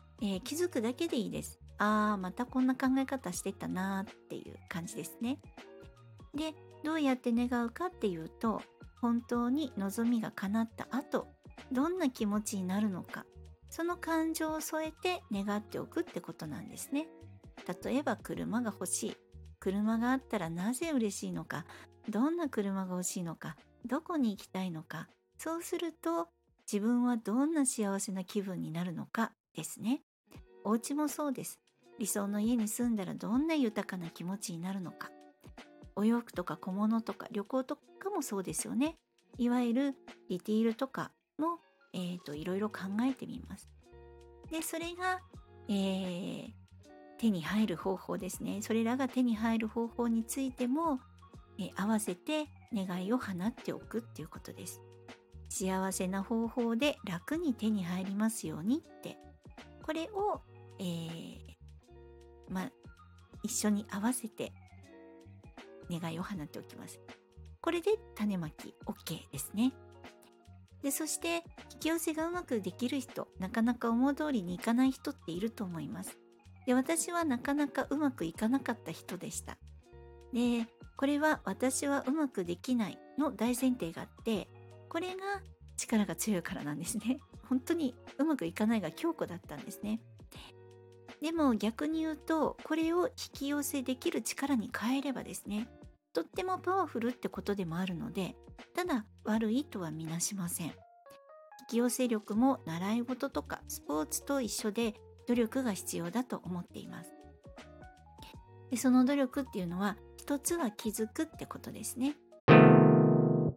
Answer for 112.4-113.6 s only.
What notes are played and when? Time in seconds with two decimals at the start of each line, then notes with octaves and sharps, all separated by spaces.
112.48 C3 D#3 F3 A3 B3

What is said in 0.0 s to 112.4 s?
えー、気づくだけでいいです。ああ、またこんな考え方してたなーっていう感じですね。で、どうやって願うかっていうと、本当に望みが叶った後、どんな気持ちになるのか、その感情を添えて願っておくってことなんですね。例えば車が欲しい。車があったらなぜ嬉しいのか、どんな車が欲しいのか、どこに行きたいのか、そうすると自分はどんな幸せな気分になるのかですね。お家もそうです。理想の家に住んだらどんな豊かな気持ちになるのか。お洋服とか小物とか旅行とかもそうですよね。いわゆるディティールとかも、えっ、ー、と、いろいろ考えてみます。で、それが、えー、手に入る方法ですね。それらが手に入る方法についても、え合わせて願いを放っておくっていうことです。幸せな方法で楽に手に入りますようにって、これを、えー、まあ、一緒に合わせて願いを放っておきます。これで種まき OK ですね。で、そして引き寄せがうまくできる人、なかなか思う通りにいかない人っていると思います。で、私はなかなかうまくいかなかった人でした。で、これは私はうまくできないの大前提があって、これが力が強いからなんですね。本当にうまくいかないが強固だったんですね。でも逆に言うと、これを引き寄せできる力に変えればですね、とってもパワフルってことでもあるので、ただ悪いとはみなしません。引き寄せ力も習い事とかスポーツと一緒で努力が必要だと思っています。でその努力っていうのは一つは気づくってことですね。